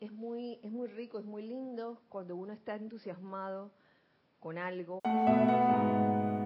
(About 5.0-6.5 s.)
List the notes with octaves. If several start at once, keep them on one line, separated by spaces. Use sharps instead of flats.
A3 F#5
B2 E5
B3 F#5
G#2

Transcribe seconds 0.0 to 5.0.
es, muy, es muy rico, es muy lindo cuando uno está entusiasmado con algo